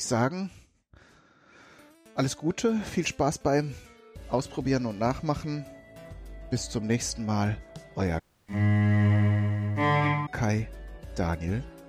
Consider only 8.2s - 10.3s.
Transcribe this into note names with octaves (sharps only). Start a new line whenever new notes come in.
G#2
D3